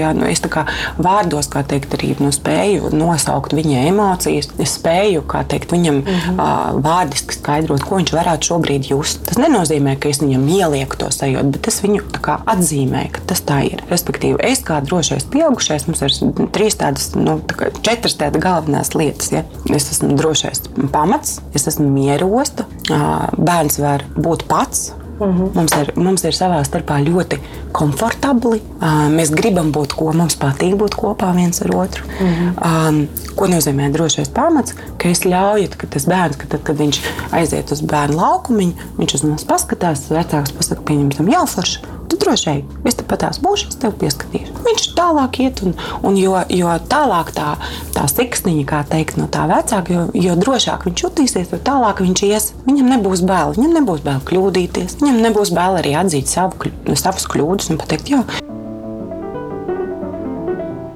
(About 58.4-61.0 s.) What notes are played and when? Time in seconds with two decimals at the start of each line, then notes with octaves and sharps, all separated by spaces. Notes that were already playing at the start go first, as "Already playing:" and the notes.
Already playing: D4
58.49 A2
58.65 A2
58.83 A2
59.00 F#2
59.11 E4
59.17 A3 G4
59.34 D3 B4
59.50 F#2 G4
59.68 F#2 F#4
59.75 G4
59.80 F#4
59.86 F#2
59.91 E4
60.02 F#2 D4
60.13 E4
60.19 A3
60.25 C4
60.36 E3 E4
60.48 F#4
60.53 F#2
60.59 E4
60.70 C3